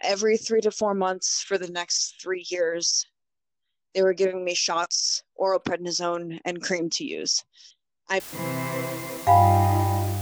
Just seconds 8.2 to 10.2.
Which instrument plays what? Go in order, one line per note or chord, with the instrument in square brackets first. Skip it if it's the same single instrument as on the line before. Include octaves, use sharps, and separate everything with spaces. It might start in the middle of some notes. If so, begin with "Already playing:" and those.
[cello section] C3 E3 C5
[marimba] G2 [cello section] G3 D#4 F4 [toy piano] F5 [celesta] G5 G#5 B5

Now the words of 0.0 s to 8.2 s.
every three to four months for the next three years, they were giving me shots, oral prednisone, and cream to use. I